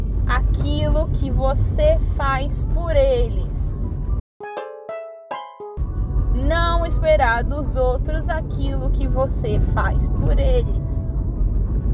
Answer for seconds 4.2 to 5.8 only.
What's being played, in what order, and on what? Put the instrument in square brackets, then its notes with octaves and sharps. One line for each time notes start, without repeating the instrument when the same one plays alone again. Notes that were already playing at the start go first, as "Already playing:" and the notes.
[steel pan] G#4 G#5
[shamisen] A4 C5 D5
[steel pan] E5
[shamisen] C5 C#5 G#5 [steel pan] B5 C6
[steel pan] G#4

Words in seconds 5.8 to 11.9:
Não esperar dos outros aquilo que você faz por eles.